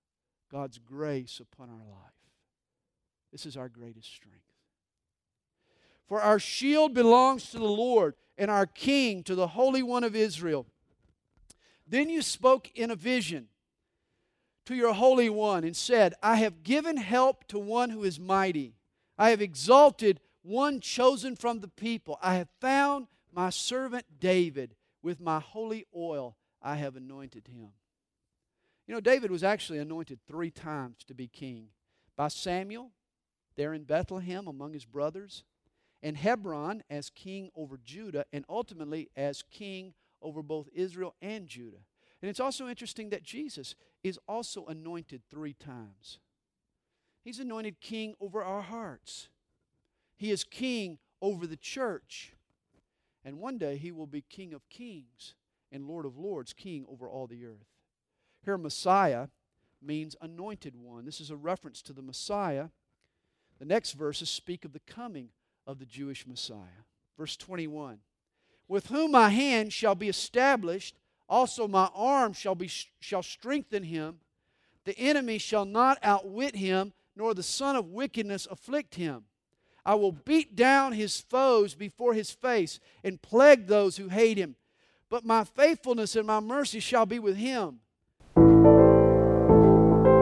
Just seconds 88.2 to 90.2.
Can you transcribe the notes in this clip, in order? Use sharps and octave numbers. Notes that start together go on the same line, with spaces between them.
A1 A2 E3
A4 D5
G4 C5
A1 A2 E3 E4 A4
G4
G4
E4 A4
G4 C5